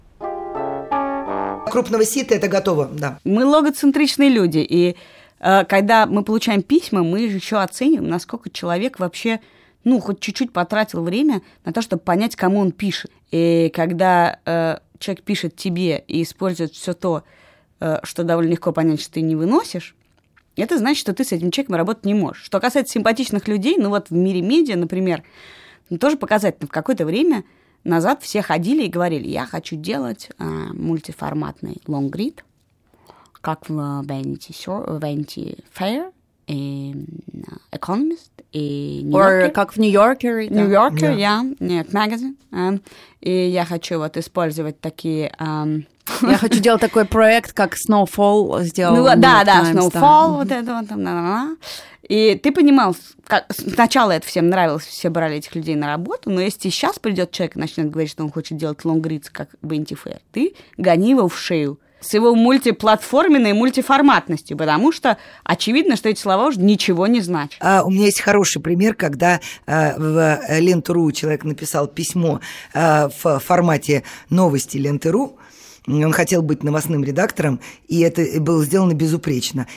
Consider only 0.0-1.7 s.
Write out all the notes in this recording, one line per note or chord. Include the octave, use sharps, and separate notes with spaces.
G#3 F4 G4
C#3 A4 E5 G5
C#4 G#5 A5 D6
G2 D#4 D#5 C#6